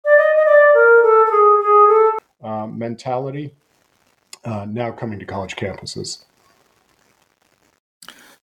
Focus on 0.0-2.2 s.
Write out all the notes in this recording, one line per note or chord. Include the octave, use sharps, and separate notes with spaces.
D5
D#5
D#5
D5
A#4
A4
A4
G#4
G#4
A4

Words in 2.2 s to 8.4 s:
uh, mentality uh, now coming to college campuses.